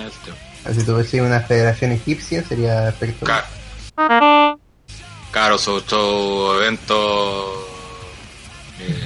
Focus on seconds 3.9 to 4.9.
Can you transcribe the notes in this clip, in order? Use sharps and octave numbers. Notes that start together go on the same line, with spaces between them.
D#4
A#3
D4